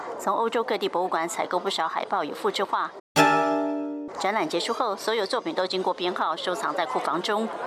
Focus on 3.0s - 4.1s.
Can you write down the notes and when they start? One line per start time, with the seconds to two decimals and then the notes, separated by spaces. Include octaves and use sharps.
3.16 D4 G4 A#4 E5 G#5 A5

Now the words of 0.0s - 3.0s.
从欧洲各地博物馆采购不少海报与复制画。